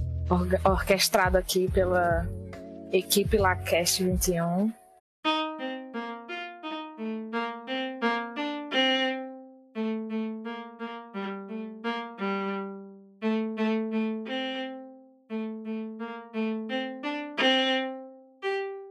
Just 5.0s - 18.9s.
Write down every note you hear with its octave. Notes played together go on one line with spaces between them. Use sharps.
D#4
C4
A#3
F4
D#4
A3
A#3
C4
A#3
D4
C4
A3
A3
A#3
A#3
G3
A3
A#3
G3
A3
A3
A3
C4
A3
A3
A#3
A3
C4
D4
C4
G4